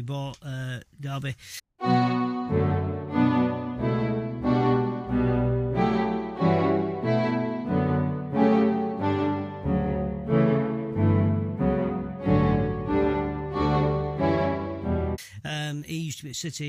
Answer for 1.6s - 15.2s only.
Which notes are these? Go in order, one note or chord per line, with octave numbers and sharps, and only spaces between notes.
B2 F#3 B3 F#4
F#2 D3 F#3 A3
B2 F#3 B3 D4
C#2 B2 A3 E4
C#2 B2 G3 D4 F#4
B1 B2 G3 B3
C#3 F#3 A3 E4 G4
G2 E3 G3 C#4 F#4
B2 A3 E4
F#2 D3 F#3 B3
C#3 F#3 A3 C#4 G4
G2 D3 G3 D4
D2 C#3 F#3
C#3 E3 A3
G1 G2 E3 A3
C#2 C#3 F#3 B3
A1 G2 D3 F#3 C#4
D2 D3 G3 D4
D2 D3 G3 D4 F#4
F#2 E3 G3 C#4 E4
E2 B2 G3